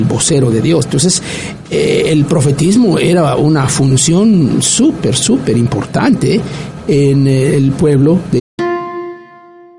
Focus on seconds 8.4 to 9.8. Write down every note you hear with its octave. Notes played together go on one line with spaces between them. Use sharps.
F4